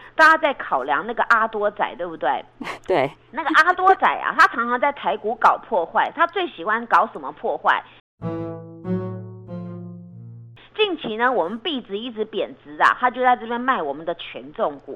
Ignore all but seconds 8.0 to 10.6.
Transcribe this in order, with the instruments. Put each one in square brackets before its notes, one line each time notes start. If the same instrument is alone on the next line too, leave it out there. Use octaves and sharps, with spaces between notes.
[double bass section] A2 E3
A2 F#3
A2 F3
A#2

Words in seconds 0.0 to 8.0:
大家在考量那个阿多仔，对不对？对，那个阿多仔啊，他常常在台股搞破坏，他最喜欢搞什么破坏？